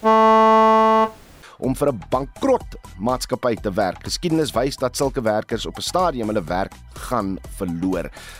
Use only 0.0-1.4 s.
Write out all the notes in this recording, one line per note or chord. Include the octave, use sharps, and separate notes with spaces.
A3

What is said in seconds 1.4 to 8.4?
om vir 'n bankrot maatskappy te werk. Geskiedenis wys dat sulke werkers op 'n stadium hulle werk gaan verloor.